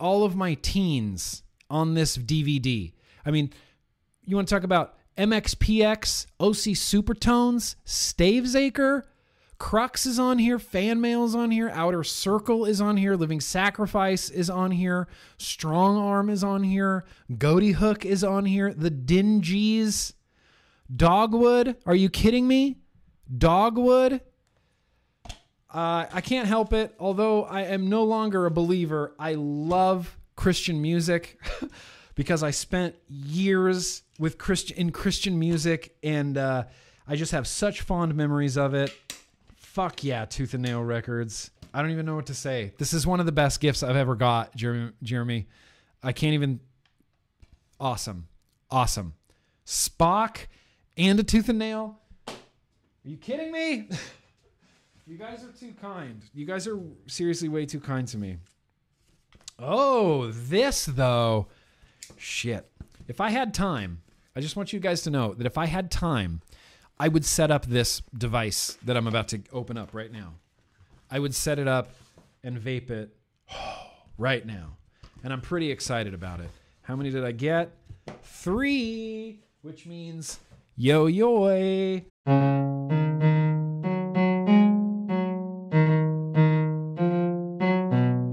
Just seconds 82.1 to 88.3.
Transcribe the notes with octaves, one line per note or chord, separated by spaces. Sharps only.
C#3
D#3
D#3
F#3
F#3
G#3
F#3
D#3
D#3
F3
F#3
B2